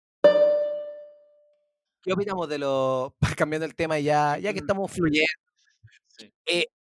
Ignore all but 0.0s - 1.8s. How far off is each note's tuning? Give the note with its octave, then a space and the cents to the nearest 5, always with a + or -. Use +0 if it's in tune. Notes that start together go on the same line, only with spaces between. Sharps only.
D5 +10